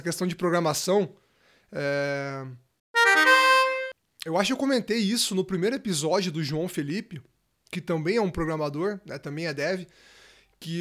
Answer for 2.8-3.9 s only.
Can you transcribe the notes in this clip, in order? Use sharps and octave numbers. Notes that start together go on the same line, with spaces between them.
A#4
G4
D#4
C5